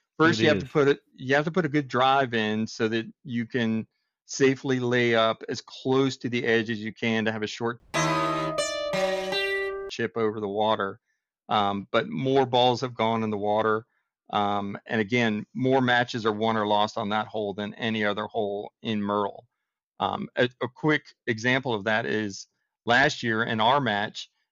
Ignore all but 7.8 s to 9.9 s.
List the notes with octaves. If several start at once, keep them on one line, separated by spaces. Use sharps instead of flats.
D#2 E4 D#5
D5
F#3
G4